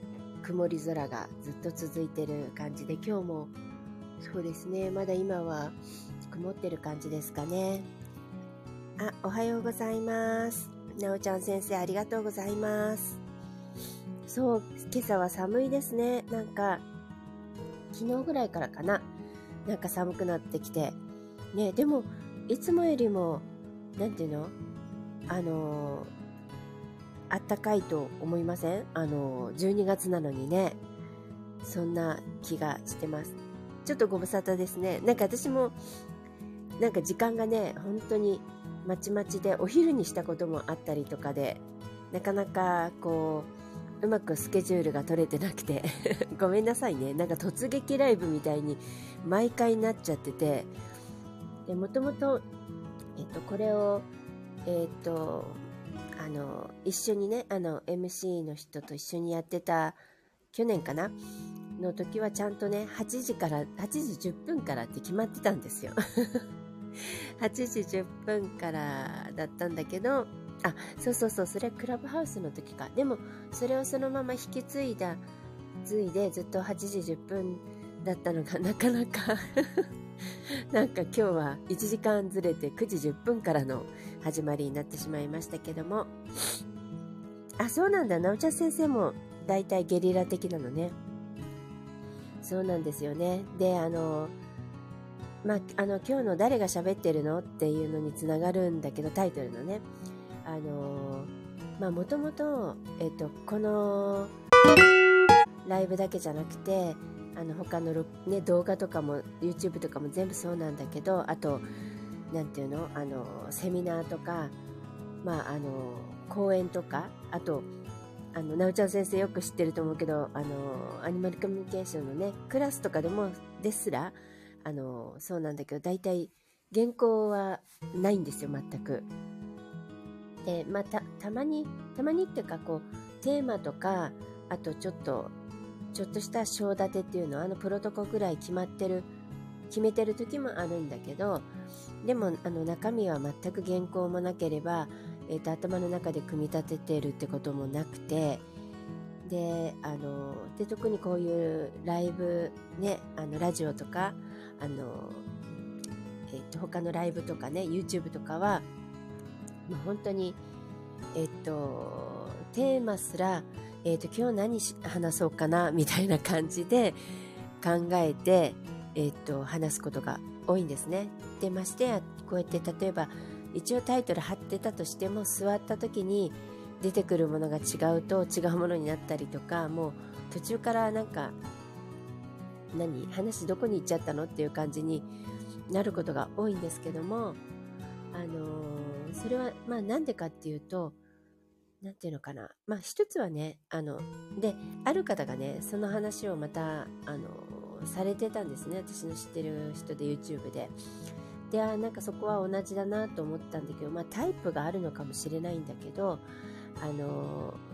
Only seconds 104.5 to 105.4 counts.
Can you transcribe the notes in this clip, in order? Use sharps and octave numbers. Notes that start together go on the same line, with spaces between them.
B4 D6
D4 D#5
F#4 F6 B6 E7
A#4 G#5